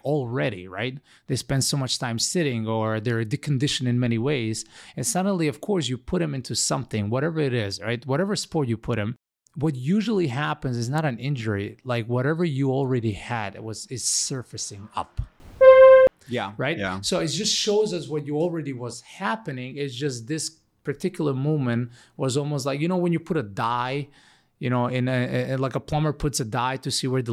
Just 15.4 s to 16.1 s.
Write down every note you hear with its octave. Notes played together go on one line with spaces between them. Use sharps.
C5